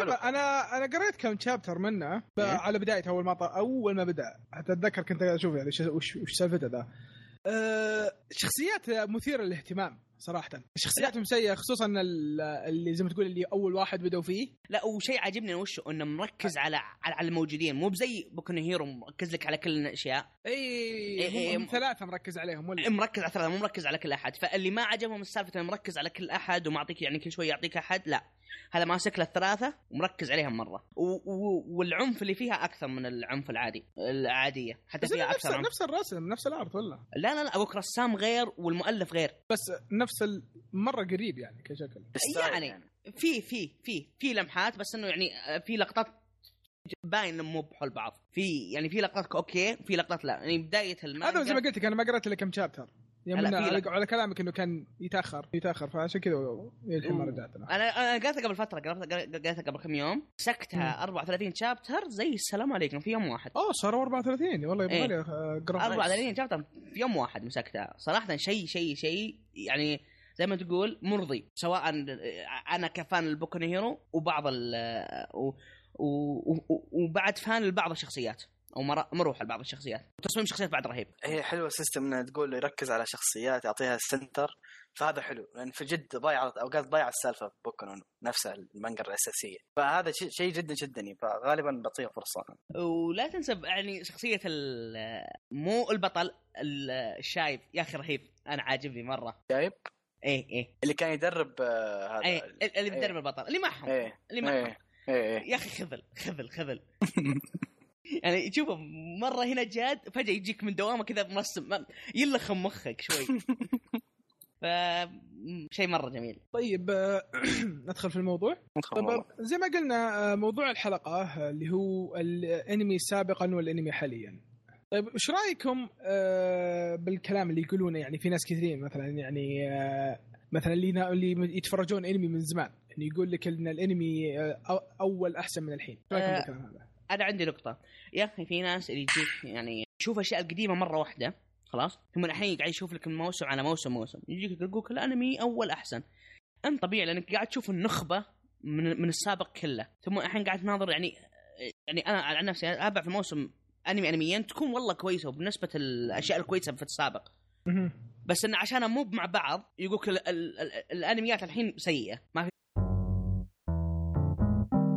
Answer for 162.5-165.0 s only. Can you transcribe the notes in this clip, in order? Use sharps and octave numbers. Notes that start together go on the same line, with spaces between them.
G1 F#2
E2
F2 A2 D3
G1 E2 A2 G#3
D#3 G3 C4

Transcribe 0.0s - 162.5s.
أنا أنا قريت كم chapter منه إيه. على بدايته أول ما. أول ما بدأ حتى أتذكر كنت أشوف يعني وش وش, وش سالفته ذا أه شخصيات مثيرة للاهتمام صراحة. الشخصيات مسيئه خصوصا ال- اللي زي ما تقول اللي أول واحد بدوا فيه. لا وشيء عاجبني وش؟ إنه مركز على على الموجودين. مو بزي بوكو هيرو مركز لك على كل الأشياء. إي إيه، إيه. ثلاثة مركز عليهم ولا؟ مركز على ثلاثة مو مركز على كل أحد. فاللي ما عجبهم السالفة إنه مركز على كل أحد ومعطيك يعني كل شوي يعطيك أحد لا. هذا ماسك له الثلاثة ومركز عليهم مرة. و- و- والعنف اللي فيها أكثر من العنف العادي العادية. حتى فيها نفس أكثر عنف. نفس الرسم نفس ال art ولا لا لا لا أبوك رسام غير والمؤلف غير. بس نفس ال... مرة قريب يعني كشكل. style يعني في في في في لمحات بس إنه يعني في لقطات باين مو بحول بعض. في يعني في لقطات أوكي في لقطات لا. يعني بداية المانجا هذا زي ما قلت لك أنا ما قريت إلا كم chapter يعني على, كلامك إنه كان يتأخر يتأخر فعشان كذا الحين ما رجعت له أنا أنا قريتها قبل فترة قريتها قبل كم يوم مسكتها 34 شابتر زي السلام عليكم في يوم واحد. أوه صاروا 34 والله يبغى. لي اقرا 34 شابتر في يوم واحد مسكتها. صراحة شيء شيء شيء يعني زي ما تقول مرضي سواء أنا كفان البوكو هيرو وبعض ال و- وبعد فان لبعض الشخصيات. أو مر- مروح لبعض الشخصيات. وتصميم الشخصيات بعد رهيب. هي حلوة system إنها تقول يركز على شخصيات يعطيها ال center. فهذا حلو لأن في جد ضيع أوقات ضيع السالفة في بوكو نو نفسها المانجا الاساسيه فهذا شيء جدا شدني فغالبا بعطيه فرصة. ولا تنسى يعني شخصية ال- مو البطل ال- الشايب. يا أخي رهيب. أنا عاجبني مرة. جايب إيه إيه. اللي كان يدرب آه، هذا. إيه اللي بيدرب البطل. اللي معهم. إيه. اللي معهم. إيه إيه. يا أخي خذل خذل خذل. يعني تشوفه مرة هنا جاد فجأة يجيك من دوامه كذا مرسم يلخم مخك شوي. ف شيء مرة جميل. طيب آه، ندخل في الموضوع. طب الموضوع. زي ما قلنا آه، موضوع الحلقة آه، اللي هو الانمي سابقا والانمي حاليا. طيب إيش رأيكم بالكلام اللي يقولونه؟ يعني في ناس كثيرين مثلا يعني مثلا اللي نا- اللي يتفرجون انمي من زمان يعني يقول لك إن الانمي أو- أول أحسن من الحين. إيش رأيكم بالكلام هذا؟ أنا عندي نقطة. يا أخي في ناس اللي يجيك يعني يشوف أشياء قديمة مرة واحدة خلاص؟ ثم الحين قاعد يشوف لك الموسم على موسم موسم. يجيك يقول لك الانمي أول أحسن. أنت طبيعي لأنك قاعد تشوف النخبة من من السابق كله. ثم الحين قاعد تناظر يعني يعني أنا عن نفسي أتابع في موسم أنمي أنميين تكون والله كويسة وبالنسبة الأشياء الكويسة في السابق. بس إن عشان مو مع بعض يقولك ال- ال- ال- الأنميات الحين سيئة ما في